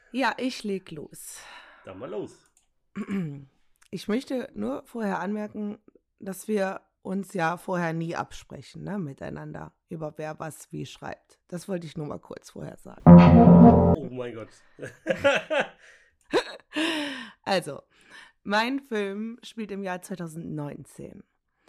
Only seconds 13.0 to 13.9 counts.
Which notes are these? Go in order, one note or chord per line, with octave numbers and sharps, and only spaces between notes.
F2 F3
F2
A#3
F1
A#3
F1